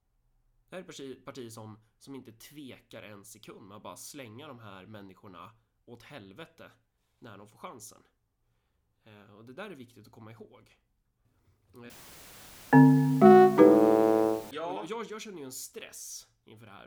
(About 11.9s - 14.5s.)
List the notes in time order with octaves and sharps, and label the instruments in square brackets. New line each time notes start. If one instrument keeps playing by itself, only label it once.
[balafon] D3 C4
[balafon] G#3 [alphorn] F#4
[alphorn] A2 [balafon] D#4 G4 B4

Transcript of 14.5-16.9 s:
ja. Jag, jag, känner ju en stress inför det här.